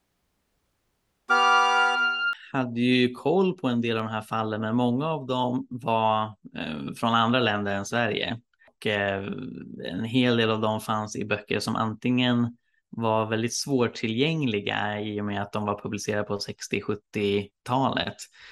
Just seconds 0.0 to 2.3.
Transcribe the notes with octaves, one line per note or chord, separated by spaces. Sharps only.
B3 G4 D6 F6